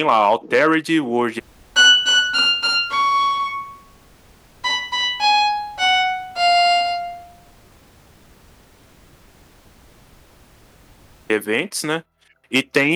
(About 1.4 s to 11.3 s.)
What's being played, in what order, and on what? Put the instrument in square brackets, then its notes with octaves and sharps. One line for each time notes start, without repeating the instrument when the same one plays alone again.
[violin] F#6
F#6
F6
F6
C#6
B5
B5
G#5
F#5
F5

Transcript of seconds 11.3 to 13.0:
Events, né? E tem